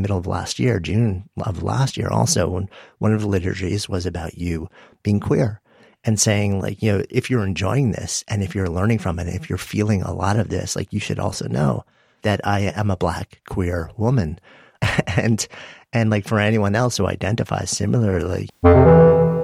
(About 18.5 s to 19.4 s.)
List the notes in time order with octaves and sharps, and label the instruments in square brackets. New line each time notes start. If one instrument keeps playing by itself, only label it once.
[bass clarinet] F2
C3
E3